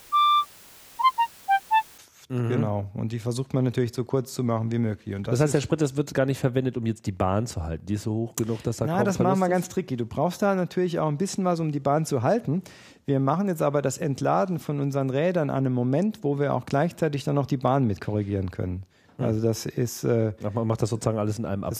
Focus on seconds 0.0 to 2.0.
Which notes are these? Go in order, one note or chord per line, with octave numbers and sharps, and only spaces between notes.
D6
A#5
C6
A#5
G5
A5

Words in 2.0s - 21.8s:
Mhm. Genau. Und die versucht man natürlich so kurz zu machen wie möglich. Und das, das heißt, der Sprit, das wird gar nicht verwendet, um jetzt die Bahn zu halten. Die ist so hoch genug, dass da Na, das machen wir ganz tricky. Du brauchst da natürlich auch ein bisschen was, um die Bahn zu halten. Wir machen jetzt aber das Entladen von unseren Rädern an einem Moment, wo wir auch gleichzeitig dann noch die Bahn mit korrigieren können. Also das ist. Äh, man macht das sozusagen alles in einem Abwasch.